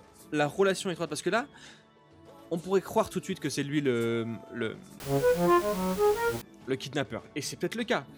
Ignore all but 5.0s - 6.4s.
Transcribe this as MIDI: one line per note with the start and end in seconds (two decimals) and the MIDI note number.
5.04 5.17 49
5.23 5.31 71
5.34 5.45 53
5.46 5.57 65
5.60 5.72 56
5.72 5.92 54
5.99 6.10 68
6.15 6.28 70
6.28 6.36 46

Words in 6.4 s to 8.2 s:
le kidnappeur. Et c'est peut-être le cas.